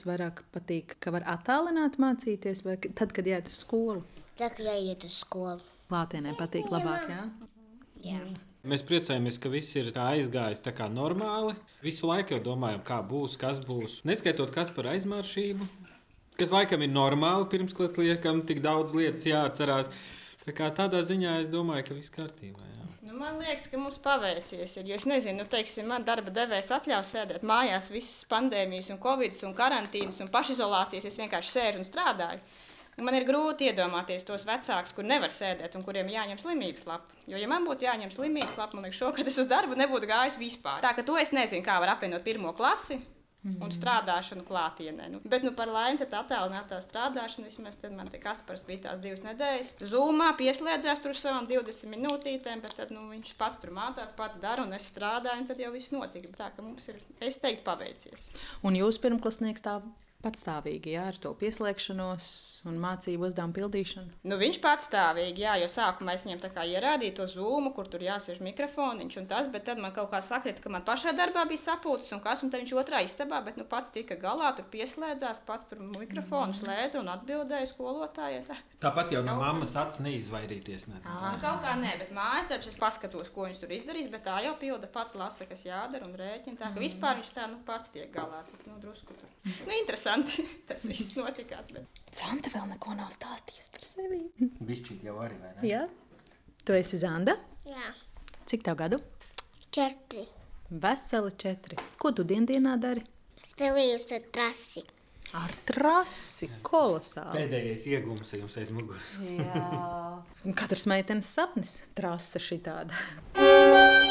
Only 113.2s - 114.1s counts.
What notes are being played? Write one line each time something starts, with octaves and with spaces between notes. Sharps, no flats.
C#4 G4
G5